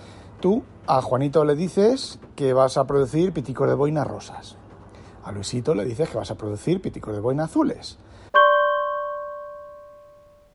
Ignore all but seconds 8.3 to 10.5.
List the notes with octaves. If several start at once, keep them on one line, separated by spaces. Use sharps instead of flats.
D5 C6 C#6 G6 G7